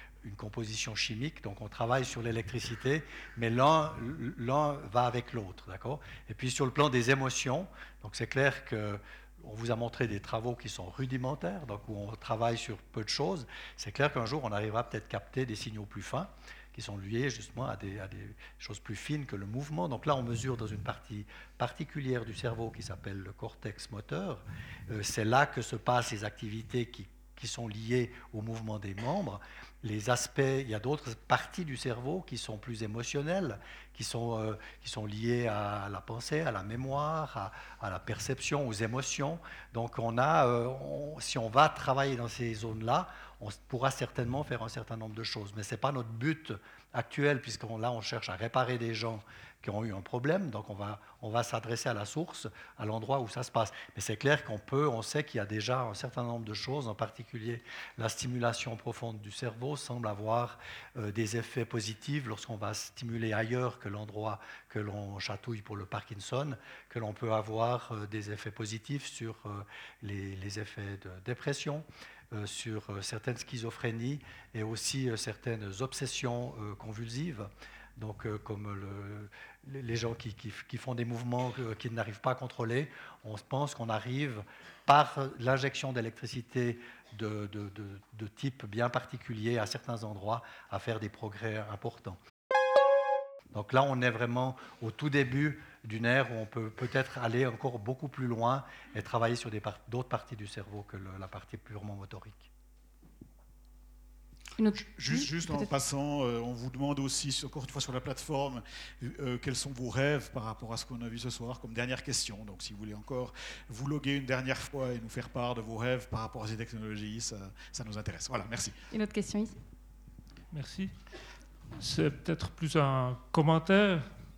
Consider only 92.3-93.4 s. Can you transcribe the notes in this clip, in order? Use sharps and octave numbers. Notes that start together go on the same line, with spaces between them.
C5 G#5
C#5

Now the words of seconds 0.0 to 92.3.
une composition chimique, donc on travaille sur l'électricité, mais l'un va avec l'autre, d'accord? Et puis sur le plan des émotions, donc c'est clair que on vous a montré des travaux qui sont rudimentaires, donc où on travaille sur peu de choses. C'est clair qu'un jour, on arrivera peut-être à capter des signaux plus fins qui sont liés justement à des, choses plus fines que le mouvement. Donc là, on mesure dans une partie particulière du cerveau qui s'appelle le cortex moteur. Euh, c'est là que se passent les activités qui qui sont liées au mouvement des membres. Les aspects, il y a d'autres parties du cerveau qui sont plus émotionnelles, qui sont, euh, qui sont liées à la pensée, à la mémoire, à, la perception, aux émotions. Donc on a, euh, si on va travailler dans ces zones-là, on pourra certainement faire un certain nombre de choses. Mais ce n'est pas notre but actuel, puisque là on cherche à réparer des gens qui ont eu un problème. Donc on va, on va s'adresser à la source, à l'endroit où ça se passe. Mais c'est clair qu'on peut, on sait qu'il y a déjà un certain nombre de choses, en particulier la stimulation profonde du cerveau semble avoir euh, des effets positifs lorsqu'on va stimuler ailleurs que l'endroit que l'on chatouille pour le Parkinson, que l'on peut avoir euh, des effets positifs sur euh, les, les, effets de dépression. sur certaines schizophrénies et aussi certaines obsessions convulsives donc euh, comme les gens qui, font des mouvements qu'ils n'arrivent pas à contrôler, on pense qu'on arrive par l'injection d'électricité de, type bien particulier à certains endroits à faire des progrès importants.